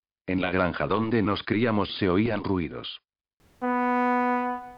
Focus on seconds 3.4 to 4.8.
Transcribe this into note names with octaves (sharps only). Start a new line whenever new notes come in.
B3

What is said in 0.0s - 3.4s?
En la granja donde nos criamos se oían ruidos.